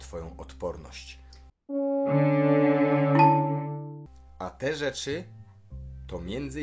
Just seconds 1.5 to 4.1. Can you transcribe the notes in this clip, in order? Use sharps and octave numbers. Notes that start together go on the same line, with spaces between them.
C#4
D3
E4 A5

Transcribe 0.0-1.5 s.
Twoją odporność.